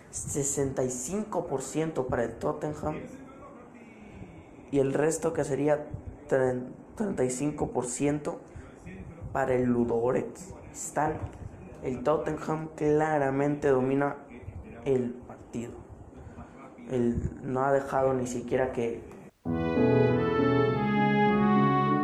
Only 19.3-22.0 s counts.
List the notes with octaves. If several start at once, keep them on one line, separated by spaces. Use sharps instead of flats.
E2 B4
B2 A3 C#4 G#4
E2 A4
B2 A3 C#4 G#4
C#2 G#4
C#3 G#3
C#2 F#4
C#3 G#3
D3